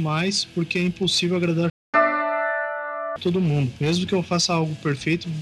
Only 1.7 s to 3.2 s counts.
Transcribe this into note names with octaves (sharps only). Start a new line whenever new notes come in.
D4 E5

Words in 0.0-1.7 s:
mais porque é impossível agradar